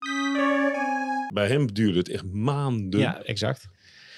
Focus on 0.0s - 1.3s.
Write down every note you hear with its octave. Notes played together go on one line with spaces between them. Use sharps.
C#4 D#6 G6 B6
C#5 D5
C4 G#5